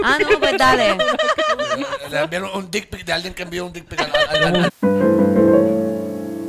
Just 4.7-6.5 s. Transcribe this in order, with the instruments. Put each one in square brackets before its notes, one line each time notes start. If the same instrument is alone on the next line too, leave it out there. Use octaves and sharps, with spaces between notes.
[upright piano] G2 [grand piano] B4
[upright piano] E3 A3 [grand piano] C5
[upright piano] G2 [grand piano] B4
[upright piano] E3 A3 [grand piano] C5
[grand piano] C5
C#5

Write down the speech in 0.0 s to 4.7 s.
Ah, no, pues dale. Le enviaron un dick pic de alguien que envió un dick pic al, al- al-